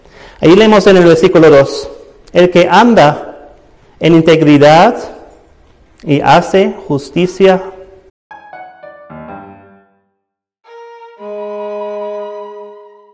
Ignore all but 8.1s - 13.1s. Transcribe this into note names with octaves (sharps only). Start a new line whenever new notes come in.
G#5
F#5
D5
D#2
G2
A#4
G#3 B5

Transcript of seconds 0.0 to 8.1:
Ahí leemos en el versículo 2, el que anda en integridad y hace justicia